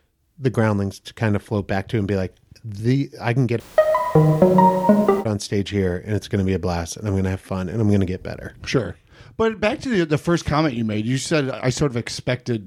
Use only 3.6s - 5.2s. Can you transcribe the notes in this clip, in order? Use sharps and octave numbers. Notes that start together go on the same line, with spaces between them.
D#5
B5
D#3
F#3
A#5
G#3
G4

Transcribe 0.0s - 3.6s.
the groundlings to kind of float back to and be like, the I can get